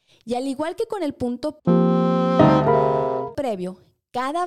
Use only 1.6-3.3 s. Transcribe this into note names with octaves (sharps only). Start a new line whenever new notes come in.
F3 A#3 C4 G4
D2 G3 A3 D#4 D#5
C3 G#4 A#4 F5 B5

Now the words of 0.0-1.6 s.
Y al igual que con el punto